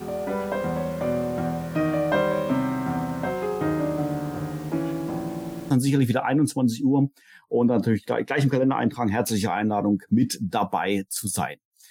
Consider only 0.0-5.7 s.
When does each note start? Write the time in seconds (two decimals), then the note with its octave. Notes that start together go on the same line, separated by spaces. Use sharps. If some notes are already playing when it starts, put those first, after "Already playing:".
Already playing: E1 E2
0.08 D5
0.27 G3 B4
0.52 C5
0.64 E2
0.76 C#5
1.01 B2 D5
1.38 E2
1.75 D#3 D#5
1.94 D5
2.12 G3 C5
2.31 C#5
2.49 C3
2.86 E2
3.23 F#3 C5
3.42 G#4
3.61 D#2 D#4
3.79 D4
3.98 D3
4.35 D#2
4.72 E3 C#4
5.08 A#1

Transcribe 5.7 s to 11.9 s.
dann sicherlich wieder 21 Uhr. Und natürlich gleich, gleich im Kalender eintragen, herzliche Einladung, mit dabei zu sein.